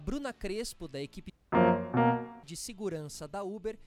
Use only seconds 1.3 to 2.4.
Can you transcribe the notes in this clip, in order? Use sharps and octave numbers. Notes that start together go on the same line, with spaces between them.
F#2 F3 A#3
B2 A#3